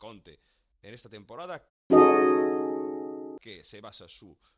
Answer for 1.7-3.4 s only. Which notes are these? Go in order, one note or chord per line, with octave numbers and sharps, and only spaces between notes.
C#4 D#4 F#4 G#4 A4 D#5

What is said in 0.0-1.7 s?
Conte en esta temporada